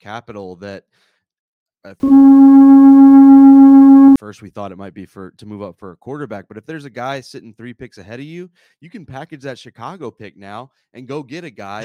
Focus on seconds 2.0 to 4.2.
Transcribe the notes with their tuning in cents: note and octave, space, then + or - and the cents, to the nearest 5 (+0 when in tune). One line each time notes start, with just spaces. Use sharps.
C#4 -25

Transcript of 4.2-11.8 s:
first we thought it might be for to move up for a quarterback but if there's a guy sitting three picks ahead of you you can package that chicago pick now and go get a guy